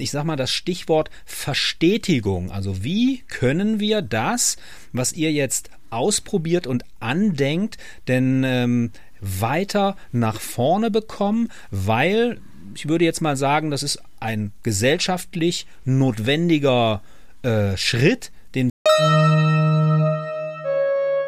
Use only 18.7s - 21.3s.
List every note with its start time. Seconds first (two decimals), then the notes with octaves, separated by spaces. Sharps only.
18.86 D#5 E6
18.98 D#3
20.64 C#5